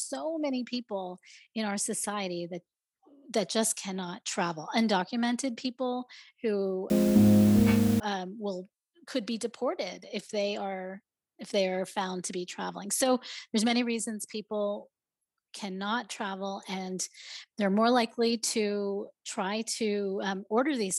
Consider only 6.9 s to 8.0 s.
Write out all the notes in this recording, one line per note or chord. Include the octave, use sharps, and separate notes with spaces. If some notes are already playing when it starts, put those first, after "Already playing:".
Already playing: F3 G#3 C4
G#2
A#3